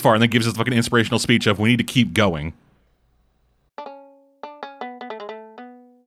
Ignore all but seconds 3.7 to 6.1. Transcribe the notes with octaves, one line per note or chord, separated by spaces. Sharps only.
D4
C#4
D4
C#4
B3
B3
A3
G#3
A3
B3